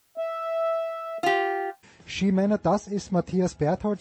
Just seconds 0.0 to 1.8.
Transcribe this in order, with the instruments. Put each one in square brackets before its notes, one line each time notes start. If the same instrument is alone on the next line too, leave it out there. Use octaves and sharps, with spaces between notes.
[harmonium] E5
[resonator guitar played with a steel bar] F4 G4